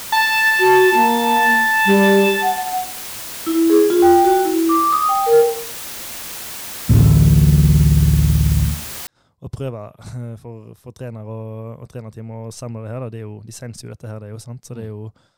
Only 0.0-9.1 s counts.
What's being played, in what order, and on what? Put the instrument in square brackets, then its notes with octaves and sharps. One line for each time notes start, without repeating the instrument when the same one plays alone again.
[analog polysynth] A5
[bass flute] F#4
A#3
G3
F#5
[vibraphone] E4
G#4
F4
G5
F#4
E4
D6
D#6
G5
A#4
[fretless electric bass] A1 D2 A2